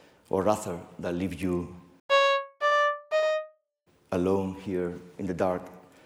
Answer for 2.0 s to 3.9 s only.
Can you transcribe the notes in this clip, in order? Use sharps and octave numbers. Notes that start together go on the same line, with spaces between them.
C#5
D5
D#5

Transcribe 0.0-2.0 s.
or rather, that leave you